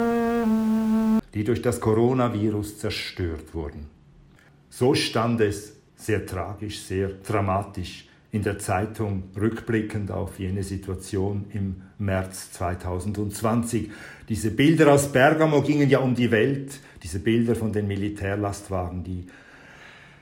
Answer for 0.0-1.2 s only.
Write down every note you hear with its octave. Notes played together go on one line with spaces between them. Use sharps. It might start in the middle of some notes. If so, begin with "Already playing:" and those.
Already playing: A#3
A3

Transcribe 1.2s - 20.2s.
die durch das Coronavirus zerstört wurden. So stand es sehr tragisch, sehr dramatisch in der Zeitung rückblickend auf jene Situation im März 2020. Diese Bilder aus Bergamo gingen ja um die Welt, diese Bilder von den Militärlastwagen, die